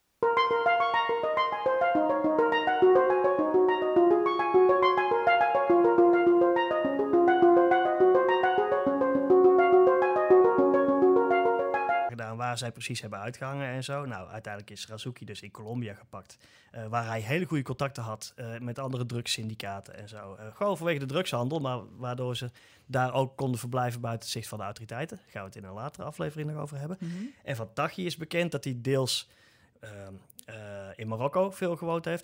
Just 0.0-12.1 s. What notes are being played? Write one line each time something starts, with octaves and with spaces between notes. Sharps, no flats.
A#4
C6
A#4
F5
C#6
A#5
A#4
D#5
C6
G#5
C5
F5
D#4
C#5
D#4
A#4
A#5
F#5
F#4
C5
G#5
C#5
D#4
F#4
A#5
D#5
F4
G#4
C#6
G#5
F#4
C#5
C6
G#5
A#4
F5
G#5
C#5
F4
A#4
F4
F5
F4
C5
A#5
D#5
C#4
G#4
F4
F#5
F4
C5
F#5
D#5
F#4
C5
A#5
F#5
G#4
C#5
C#4
C5
C#4
F#4
F#4
F5
F#4
C5
G#5
D#5
F#4
A#4
C#4
C#5
C#4
F#4
A#4
F5
A#4
C#5
G#5
F5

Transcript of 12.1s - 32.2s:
gedaan waar zij precies hebben uitgehangen en zo. Nou, uiteindelijk is Razuki dus in Colombia gepakt, eh, waar hij hele goede contacten had eh, met andere drugssyndicaten en zo. Gewoon vanwege de drugshandel, maar waardoor ze daar ook konden verblijven buiten het zicht van de autoriteiten. Daar gaan we het in een latere aflevering nog over hebben. Mhm. En van Tachi is bekend dat hij deels in Marokko veel gewoond heeft.